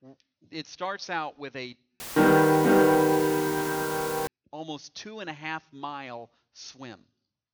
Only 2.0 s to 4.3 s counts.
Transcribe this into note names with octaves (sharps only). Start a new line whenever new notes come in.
D#3 G3 B3
D#3 G3 B3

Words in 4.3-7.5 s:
almost two and a half mile swim.